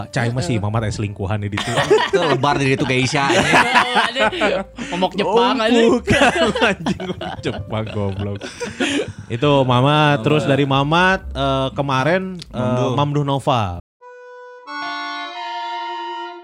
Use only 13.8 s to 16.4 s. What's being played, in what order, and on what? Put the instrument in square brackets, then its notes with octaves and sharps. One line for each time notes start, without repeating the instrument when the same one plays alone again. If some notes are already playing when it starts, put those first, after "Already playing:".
[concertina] B4
D4 C#6 E6
[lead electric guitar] F4
[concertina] A#5 B5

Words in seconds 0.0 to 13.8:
Cai mah sih Mamat aya selingkuhan di ditu. Itu lebar dari itu Geisha. Ngomong Jepang aja. Oh, bukan anjing Jepang goblok. Itu Mamat, terus dari Mamat eh, kemarin eh, Mamduh Noval.